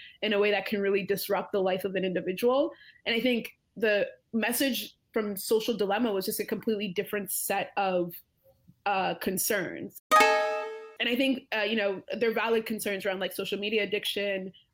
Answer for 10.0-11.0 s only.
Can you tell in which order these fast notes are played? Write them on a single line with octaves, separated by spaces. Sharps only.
D#5 G#5 A4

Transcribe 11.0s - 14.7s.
And I think, uh, you know, there are valid concerns around like social media addiction.